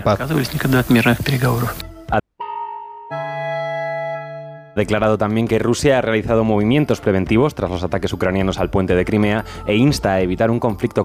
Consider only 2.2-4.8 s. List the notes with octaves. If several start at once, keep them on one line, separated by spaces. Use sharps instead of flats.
G#4 A5 A#5
D3 E5 G#5